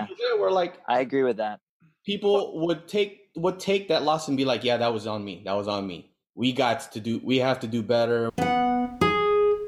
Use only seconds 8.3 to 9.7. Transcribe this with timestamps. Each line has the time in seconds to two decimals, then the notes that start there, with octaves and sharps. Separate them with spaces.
8.38 B3 F#5
9.01 G#4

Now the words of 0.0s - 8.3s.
people there were like I agree with that. people would take would take that loss and be like, yeah, that was on me. That was on me. We got to do. We have to do better.